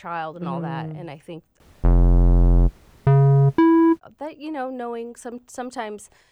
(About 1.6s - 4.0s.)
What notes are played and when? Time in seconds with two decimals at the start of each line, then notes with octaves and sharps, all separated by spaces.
1.84 F1
3.07 C#3
3.58 E4